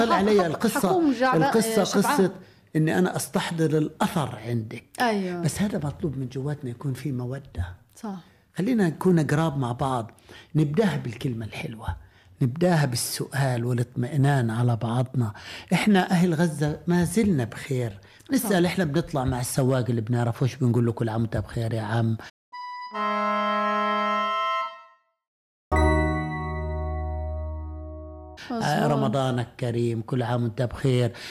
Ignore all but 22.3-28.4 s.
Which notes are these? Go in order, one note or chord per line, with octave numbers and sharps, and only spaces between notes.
B5
G#3 E5 A#5 C6
D#2 D#4 F#4 B6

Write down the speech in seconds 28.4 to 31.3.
آه، رمضانك كريم. كل عام وأنت بخير.